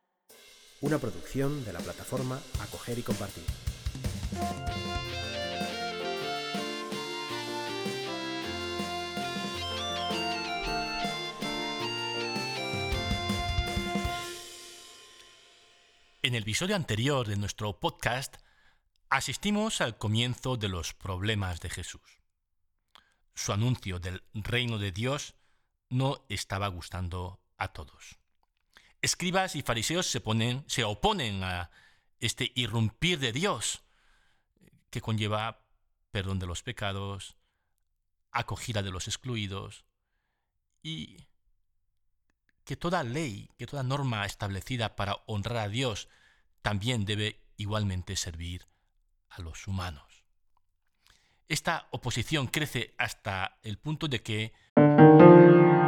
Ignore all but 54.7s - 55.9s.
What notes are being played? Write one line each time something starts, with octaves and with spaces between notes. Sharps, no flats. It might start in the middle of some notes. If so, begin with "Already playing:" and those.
D3
D#3
F3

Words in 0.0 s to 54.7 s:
Una producción de la plataforma Acoger y Compartir. En el episodio anterior de nuestro podcast asistimos al comienzo de los problemas de Jesús. Su anuncio del reino de Dios no estaba gustando a todos. Escribas y fariseos se, ponen, se oponen a este irrumpir de Dios que conlleva perdón de los pecados, acogida de los excluidos y que toda ley, que toda norma establecida para honrar a Dios también debe igualmente servir a los humanos. Esta oposición crece hasta el punto de que